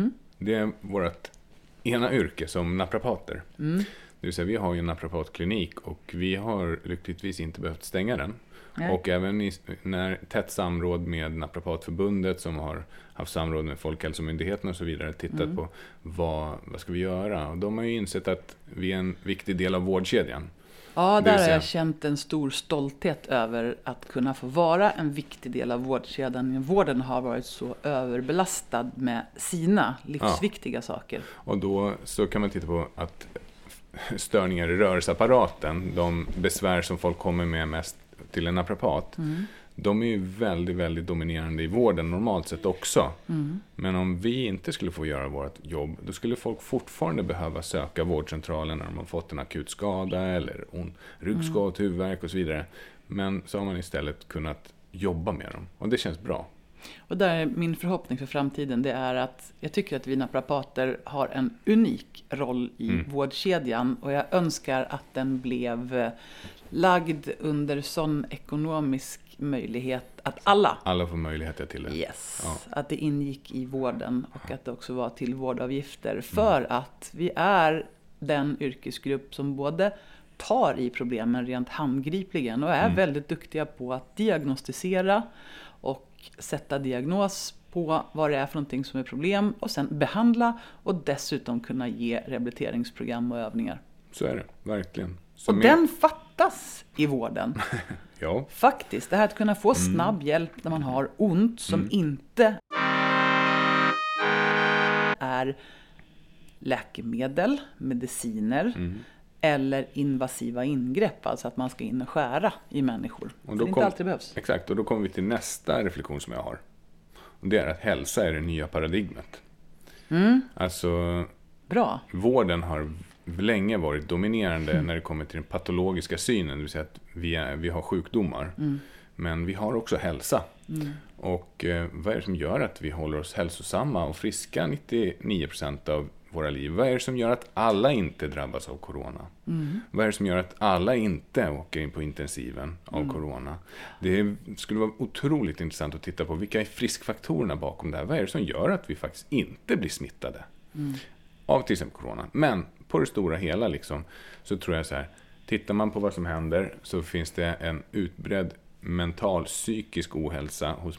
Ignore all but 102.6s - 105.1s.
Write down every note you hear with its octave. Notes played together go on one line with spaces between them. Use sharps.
D#3 G3 C4 D5
C5
D#5
D#3 G#3 B3 G5
G5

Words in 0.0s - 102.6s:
det är vårt ena yrke som naprapater. Det vill säga, vi har ju en naprapatklinik och vi har lyckligtvis inte behövt stänga den. Nej. Och även i när, tätt samråd med Naprapatförbundet som har haft samråd med Folkhälsomyndigheten och så vidare tittat på vad, vad ska vi göra. Och de har ju insett att vi är en viktig del av vårdkedjan. Ja, där har jag känt en stor stolthet över att kunna få vara en viktig del av vårdkedjan. Vården har varit så överbelastad med sina livsviktiga saker. Och då så kan man titta på att störningar i rörelseapparaten, de besvär som folk kommer med mest till en naprapat, de är ju väldigt, väldigt dominerande i vården normalt sett också. Men om vi inte skulle få göra vårt jobb, då skulle folk fortfarande behöva söka vårdcentralen när de har fått en akut skada eller on, ryggskott, huvudvärk och så vidare. Men så har man istället kunnat jobba med dem och det känns bra. Och där är min förhoppning för framtiden, det är att jag tycker att vi naprapater har en unik roll i Mm. vårdkedjan och jag önskar att den blev eh, lagd under sån ekonomisk möjlighet att alla Alla får möjligheter till det. Yes, Ja. att det ingick i vården och att det också var till vårdavgifter. För att vi är den yrkesgrupp som både tar i problemen rent handgripligen och är väldigt duktiga på att diagnostisera sätta diagnos på vad det är för någonting som är problem och sen behandla och dessutom kunna ge rehabiliteringsprogram och övningar. Så är det, verkligen. Så Och med- den fattas i vården. Ja, Faktiskt, det här att kunna få snabb hjälp när man har ont som inte